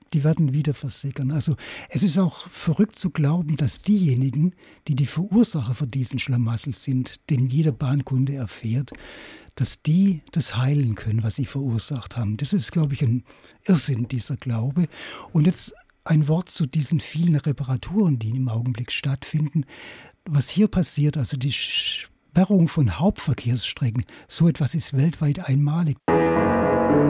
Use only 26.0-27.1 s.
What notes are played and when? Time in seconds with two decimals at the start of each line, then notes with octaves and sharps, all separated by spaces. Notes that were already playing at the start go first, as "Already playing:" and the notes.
26.08 E2
26.36 F#1
26.62 F#1
26.90 D3